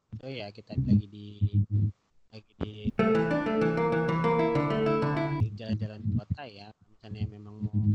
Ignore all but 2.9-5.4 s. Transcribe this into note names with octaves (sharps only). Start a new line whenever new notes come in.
A3
E3
D4
A3
E3
A#3
E3
E3
A#3
E4
D3
A3
E4
D3
E4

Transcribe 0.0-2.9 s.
oh ya kita lagi di lagi di